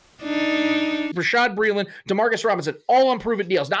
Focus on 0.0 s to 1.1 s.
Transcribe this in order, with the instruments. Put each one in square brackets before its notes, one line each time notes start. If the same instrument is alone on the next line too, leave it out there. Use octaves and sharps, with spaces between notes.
[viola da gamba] D4 D#4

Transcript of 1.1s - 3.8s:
Bashaud Breeland, Demarcus Robinson, all on prove it deals. Now,